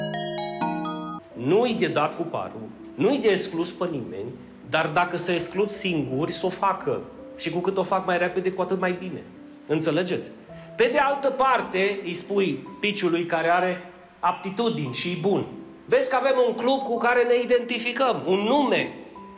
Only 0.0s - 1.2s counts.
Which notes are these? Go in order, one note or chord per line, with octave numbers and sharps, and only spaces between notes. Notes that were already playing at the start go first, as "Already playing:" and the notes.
Already playing: D#3 G#3 F4 D#5
F5
G#5
F3 A#3 D#4 A#5
D#6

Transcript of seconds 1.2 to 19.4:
Nu-i de dat cu parul, nu-i de exclus pe nimeni, dar dacă se exclud singuri, să o facă. Și cu cât o fac mai repede, cu atât mai bine. Înțelegeți? Pe de altă parte, îi spui piciului care are aptitudini și e bun. Vezi că avem un club cu care ne identificăm, un nume.